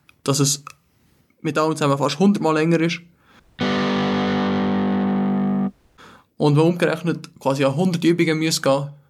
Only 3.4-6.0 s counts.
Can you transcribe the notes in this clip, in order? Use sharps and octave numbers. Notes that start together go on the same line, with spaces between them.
G3 B3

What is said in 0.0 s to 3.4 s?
dass es mit allem zusammen fast 100 Mal länger ist